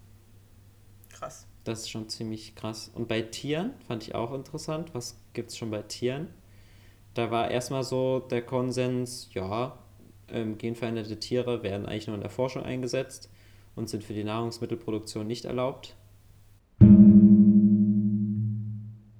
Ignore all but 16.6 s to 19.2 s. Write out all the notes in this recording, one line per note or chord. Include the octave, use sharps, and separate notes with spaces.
A2 G3 G#3